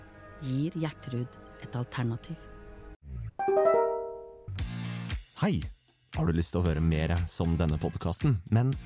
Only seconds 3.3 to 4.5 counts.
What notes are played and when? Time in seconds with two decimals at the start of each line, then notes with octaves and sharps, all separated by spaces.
3.39 G5
3.48 G4
3.57 D#5
3.65 E5
3.74 A#4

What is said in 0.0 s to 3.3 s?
gir Gjertrud et alternativ.